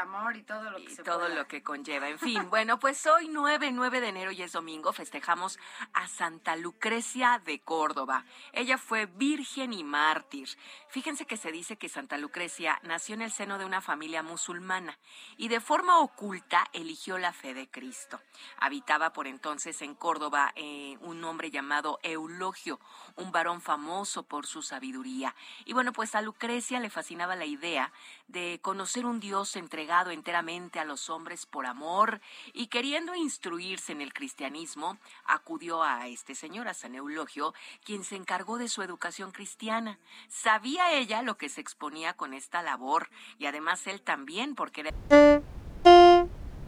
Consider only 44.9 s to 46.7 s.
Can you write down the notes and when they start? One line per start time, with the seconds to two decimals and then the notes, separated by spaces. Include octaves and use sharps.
45.11 D4
45.86 F4